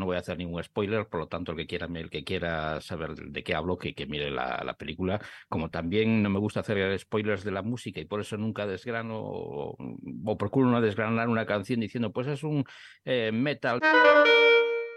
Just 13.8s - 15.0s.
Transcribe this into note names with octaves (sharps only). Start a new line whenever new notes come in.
D#4
B4
D4
D4
A#4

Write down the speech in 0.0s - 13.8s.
No voy a hacer ningún spoiler, por lo tanto, el que quiera, el que quiera saber de qué hablo, que, que mire la, la, película. Como también no me gusta hacer spoilers de la música y por eso nunca desgrano o, o procuro no desgranar una canción diciendo, pues es un eh, metal